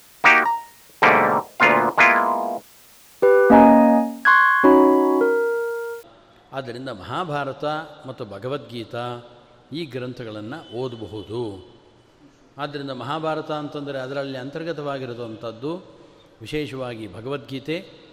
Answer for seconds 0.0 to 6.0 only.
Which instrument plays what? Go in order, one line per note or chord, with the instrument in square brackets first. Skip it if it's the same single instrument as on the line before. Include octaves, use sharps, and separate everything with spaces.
[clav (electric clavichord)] A#3 D#4 F#4 G4
A#5
G#2 B2 D3 G3 A3 A#3
D2 A#2 B3 F4 F5
G#3 A#3 B3 E4 F4
[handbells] G4 B4
A#3 C#4 D#5 G#5 A#5
C6 C#6 F#6 G#6
C#4 D#4 F#4 C#5 A#5 B5
A#4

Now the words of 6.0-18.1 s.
ಆದ್ದರಿಂದ ಮಹಾಭಾರತ ಮತ್ತು ಭಗವದ್ಗೀತಾ ಈ ಗ್ರಂಥಗಳನ್ನು ಓದಬಹುದು. ಆದ್ದರಿಂದ ಮಹಾಭಾರತ ಅಂತಂದರೆ ಅದರಲ್ಲಿ ಅಂತರ್ಗತವಾಗಿರುವಂಥದ್ದು ವಿಶೇಷವಾಗಿ ಭಗವದ್ಗೀತೆ